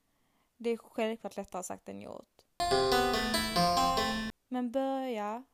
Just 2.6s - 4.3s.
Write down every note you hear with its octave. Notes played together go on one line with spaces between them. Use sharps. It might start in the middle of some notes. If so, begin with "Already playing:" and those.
Already playing: F4
C3
B3
A3
E4
F3
C4
A3